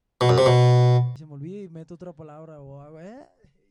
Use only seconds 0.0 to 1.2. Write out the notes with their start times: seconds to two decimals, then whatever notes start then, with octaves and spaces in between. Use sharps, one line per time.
0.21 B2
0.29 F#2
0.38 C3
0.46 B2